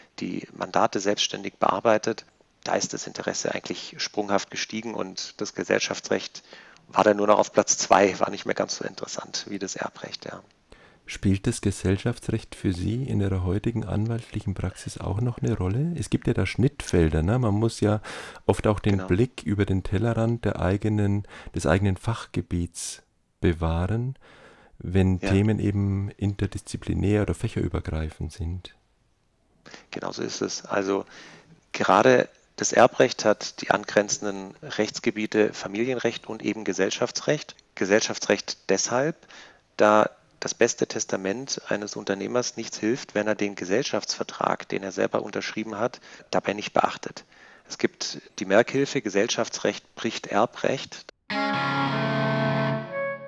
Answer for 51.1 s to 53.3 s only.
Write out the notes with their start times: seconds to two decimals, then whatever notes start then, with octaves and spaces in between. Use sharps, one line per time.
51.31 G#3 C#4
51.54 C#3 F3
51.89 A3
52.88 C#5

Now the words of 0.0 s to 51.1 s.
die Mandate selbstständig bearbeitet, da ist das Interesse eigentlich sprunghaft gestiegen und das Gesellschaftsrecht war dann nur noch auf Platz zwei, war nicht mehr ganz so interessant wie das Erbrecht, ja. Spielt das Gesellschaftsrecht für Sie in Ihrer heutigen anwaltlichen Praxis auch noch eine Rolle? Es gibt ja da Schnittfelder, ne? Man muss ja oft auch den genau. Blick über den Tellerrand der eigenen, des eigenen Fachgebiets bewahren, wenn ja. Themen eben interdisziplinär oder fächerübergreifend sind. Genau so ist es. Also gerade das Erbrecht hat die angrenzenden Rechtsgebiete Familienrecht und eben Gesellschaftsrecht. Gesellschaftsrecht deshalb, da das beste Testament eines Unternehmers nichts hilft, wenn er den Gesellschaftsvertrag, den er selber unterschrieben hat, dabei nicht beachtet. Es gibt die Merkhilfe, Gesellschaftsrecht bricht Erbrecht.